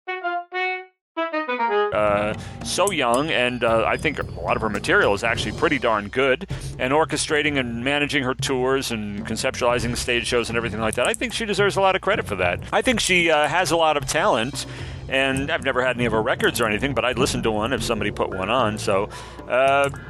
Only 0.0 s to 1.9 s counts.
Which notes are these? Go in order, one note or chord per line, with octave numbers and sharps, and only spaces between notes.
F#4 F#5
F4 F5
F#4 F#5
E4 E5
D#4 D#5
B3 B4
A#3 A#4
G#3 G#4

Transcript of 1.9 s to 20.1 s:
Uh, so young, and uh, I think a lot of her material is actually pretty darn good. And orchestrating and managing her tours and conceptualizing stage shows and everything like that, I think she deserves a lot of credit for that. I think she uh, has a lot of talent. And I've never had any of her records or anything, but I'd listen to one if somebody put one on. So, uh,